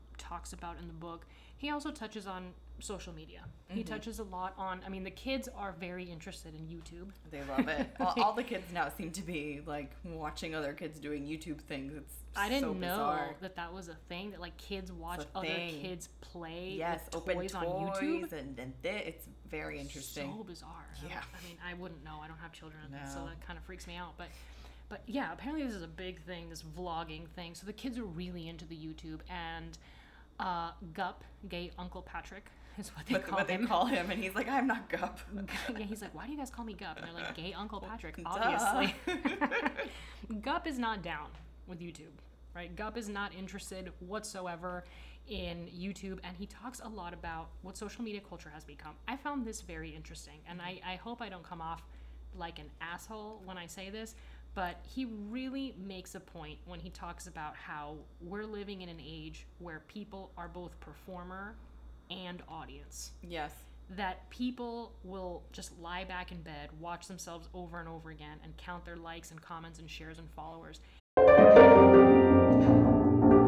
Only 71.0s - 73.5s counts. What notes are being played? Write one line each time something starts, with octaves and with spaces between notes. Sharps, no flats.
C5
D5
G3 C5 D#5
F2 A#4 D5
F2 G4
F2 G4
F2
F2
A#1
A#1
A#1
A#1
A#1
G4